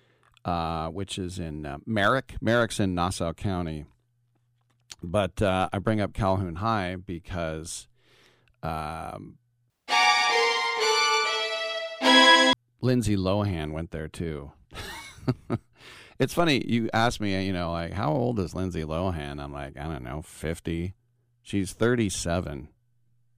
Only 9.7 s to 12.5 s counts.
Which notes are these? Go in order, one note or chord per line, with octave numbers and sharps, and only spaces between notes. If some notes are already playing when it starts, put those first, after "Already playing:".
F#5 G#5 A#5 D6
A#4 C6
A4 D6 F#6
E5
C4 E4 C5 B5 G#6